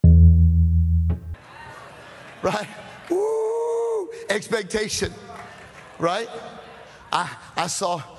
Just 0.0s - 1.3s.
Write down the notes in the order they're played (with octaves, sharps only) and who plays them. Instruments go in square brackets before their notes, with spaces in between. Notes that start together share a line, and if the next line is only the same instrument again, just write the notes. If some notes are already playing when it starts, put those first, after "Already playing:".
[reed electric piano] E2